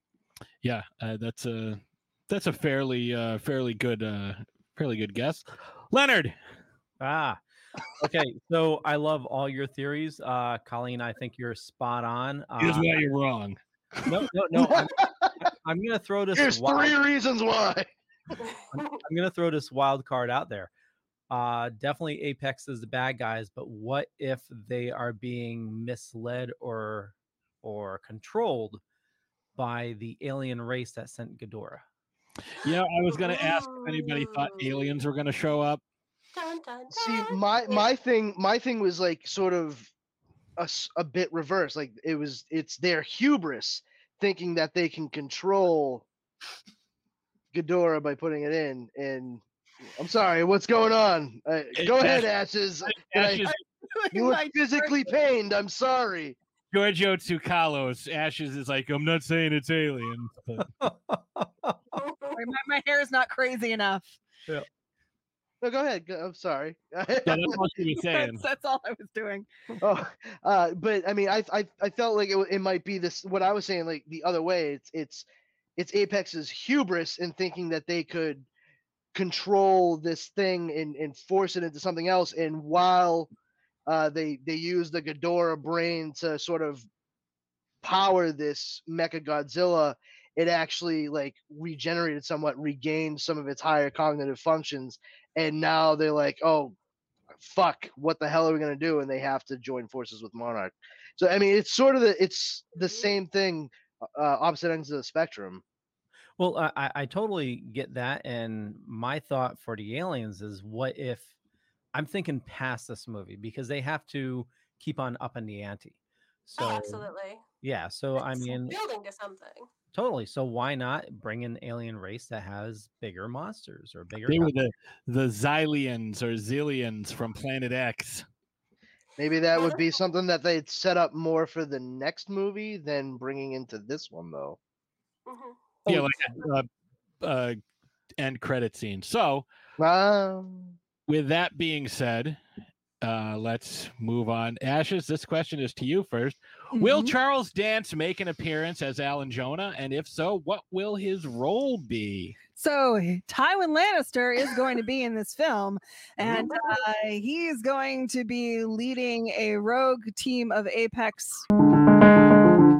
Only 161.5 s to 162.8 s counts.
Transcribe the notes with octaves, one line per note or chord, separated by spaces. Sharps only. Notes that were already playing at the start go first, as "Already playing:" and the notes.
Already playing: G#3
D3
D3
G#3
G#3
D3
G#3
F3
D3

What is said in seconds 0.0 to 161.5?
Yeah, uh, that's a that's a fairly uh, fairly good uh, fairly good guess. Leonard, Ah, okay. So I love all your theories, uh, Colleen. I think you're spot on. Uh, here's why you're wrong. no, no, no. I'm, I'm gonna throw this. Here's wild- three reasons why. I'm gonna throw this wild card out there. Uh, definitely Apex is the bad guys, but what if they are being misled or or controlled by the alien race that sent Ghidorah? Yeah, I was going to ask if anybody thought aliens were going to show up. Dun, dun, See, my my thing my thing was like sort of a, a bit reverse. Like it was it's their hubris thinking that they can control Ghidorah by putting it in. And I'm sorry, what's going on? Uh, go ahead, Ashes. Did I- Ashes, you look physically pained. I'm sorry. Giorgio Tsoukalos, Ashes is like, I'm not saying it's aliens, but my, my hair is not crazy enough. Yeah. No, go ahead. Go, I'm sorry. yeah, that's all she was saying. That's, that's all I was doing. oh, uh, but I mean, I, I I felt like it, it might be this. What I was saying, like the other way. It's it's it's Apex's hubris in thinking that they could control this thing and, and force it into something else. And while uh, they they use the Ghidorah brain to sort of power this Mecha Godzilla, it actually like regenerated somewhat, regained some of its higher cognitive functions, and now they're like, oh fuck, what the hell are we gonna do? And they have to join forces with Monarch. So I mean, it's sort of the it's the same thing, uh, opposite ends of the spectrum. Well, I, I- I totally get that. And my thought for the aliens is what if I'm thinking past this movie because they have to keep on upping the ante. Oh, so, oh, absolutely. yeah. So, I mean, building to something. totally. So, why not bring an alien race that has bigger monsters or bigger? They were the the Xiliens or Zillions from Planet X. Maybe that would be something that they'd set up more for the next movie than bringing into this one, though. Mm-hmm. Hmm Yeah, like uh, uh, end credit scene. So, Um, with that being said, Uh, let's move on. Ashes, this question is to you 1st Will Mhm. Charles Dance make an appearance as Alan Jonah? And if so, what will his role be? So Tywin Lannister is going to be in this film, and uh, he's going to be leading a rogue team of Apex